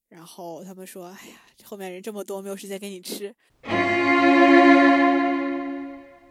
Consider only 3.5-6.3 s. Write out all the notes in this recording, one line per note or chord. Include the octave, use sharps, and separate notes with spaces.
C#4 F4